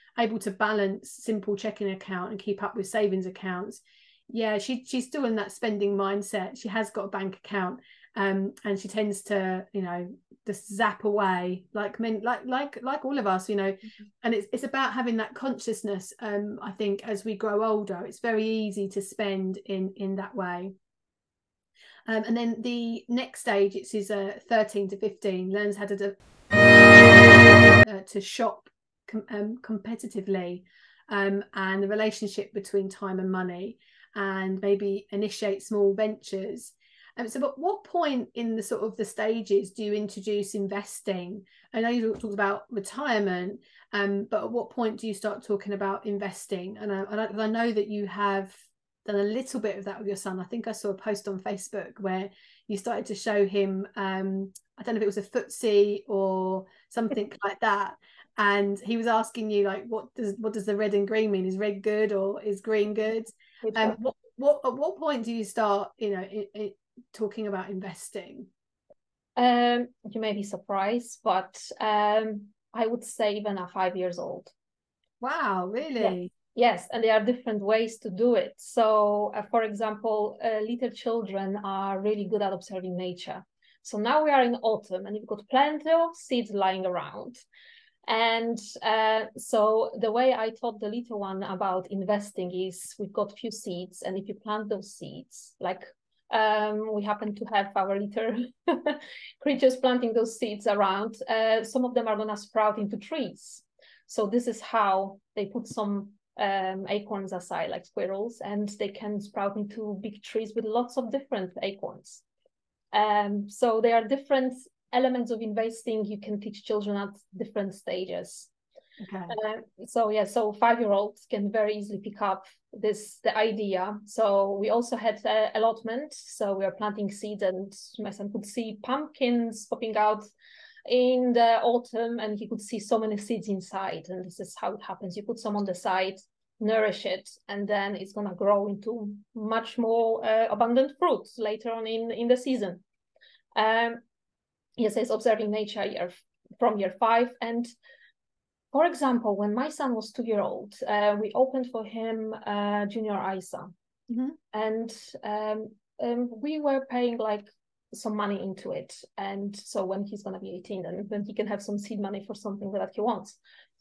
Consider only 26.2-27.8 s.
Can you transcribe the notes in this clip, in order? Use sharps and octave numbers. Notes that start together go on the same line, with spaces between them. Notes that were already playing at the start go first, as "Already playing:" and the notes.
G2 A#2 G3 D#5 A#6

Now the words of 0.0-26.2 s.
Able to balance simple checking account and keep up with savings accounts. Yeah, she she's still in that spending mindset. She has got a bank account, um, and she tends to you know just zap away like men like like like all of us you know. Mm-hmm. and it's it's about having that consciousness um i think as we grow older it's very easy to spend in in that way. Um, and then the next stage it's is uh, 13 to 15 learns how to